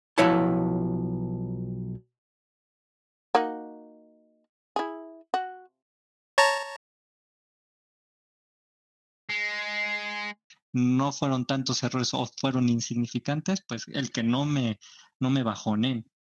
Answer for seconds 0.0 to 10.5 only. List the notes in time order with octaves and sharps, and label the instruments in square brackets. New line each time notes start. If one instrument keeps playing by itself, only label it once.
[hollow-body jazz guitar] B1 F3 E4 C#5 A5
[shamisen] A#3 D#4 F#4
E4 G#4
F#4
[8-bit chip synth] C#5 A5 A#5
[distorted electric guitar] G#3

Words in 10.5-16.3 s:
no fueron tantos errores o fueron insignificantes, pues el que no me, no me.